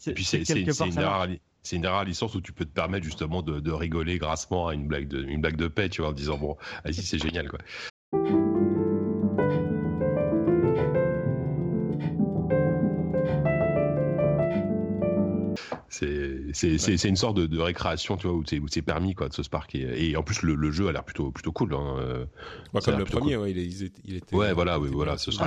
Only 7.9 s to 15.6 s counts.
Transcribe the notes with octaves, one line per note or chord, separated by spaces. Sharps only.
E3 G4
G2
E4
A3
F4
G2
E3 A4
G2
A3
G2
D3 B4
E2
A3
E2
D3 C5
E2 D5
A3 E4
E2 F4
C3 A4
D2 B4
F3 C5
A3
C3
D2
F3
A3
D3
E2
G3
E2
D3 C5
E2
G3
E2
D3 C5
D2
F3 E5
D2 E5
D3 D5
D2
C5
F3
D2 D5
F3 E5
G2
A3
G2
F3 D5
G2
A3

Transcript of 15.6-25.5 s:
C'est c'est c'est c'est une sorte de, de, récréation, tu vois, où c'est où c'est permis quoi de se sparker. Et en plus le, le jeu a l'air plutôt plutôt cool. Hein. Euh, comme le premier, ouais, il, il, était. Ouais, voilà, oui, voilà, ce sera.